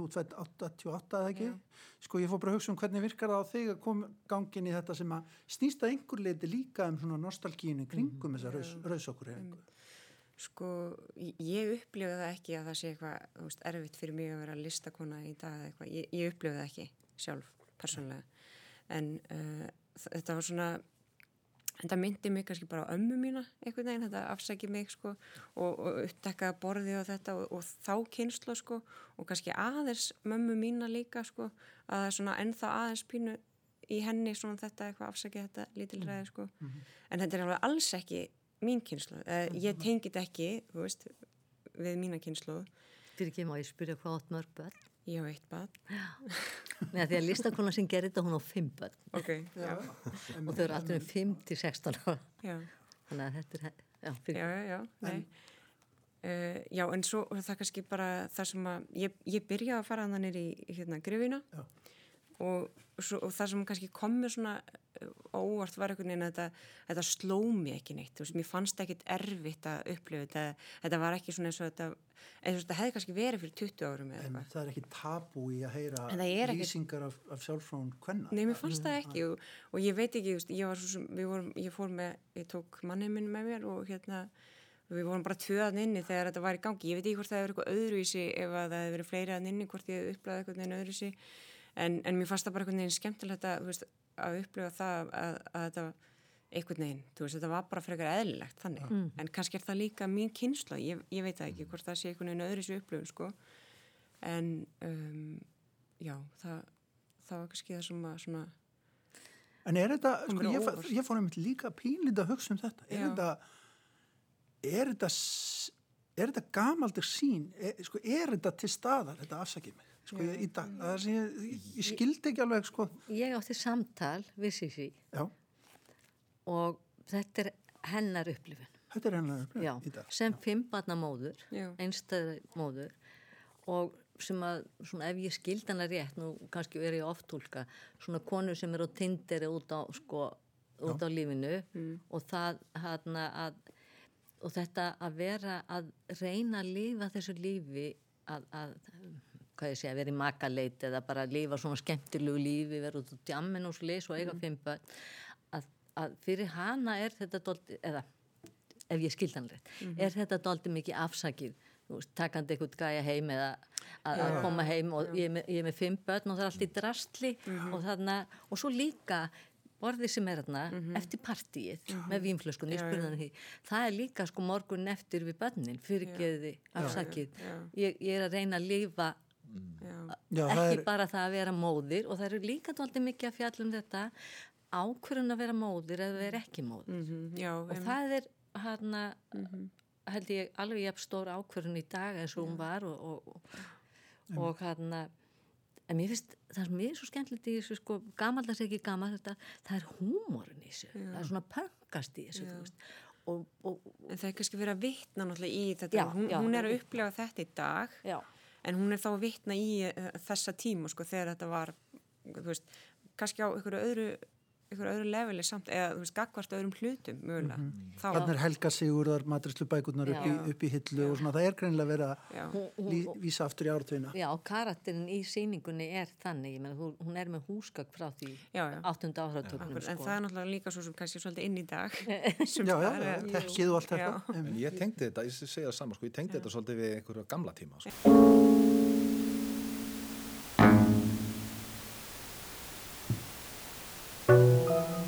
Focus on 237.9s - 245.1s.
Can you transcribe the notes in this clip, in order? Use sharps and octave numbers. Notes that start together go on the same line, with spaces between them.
A3 A#3 C#4 G#4 C#5 F5
A1 E2 G#2
B2 E3 F3 F#4 B4 D5 F#6
E5 D#6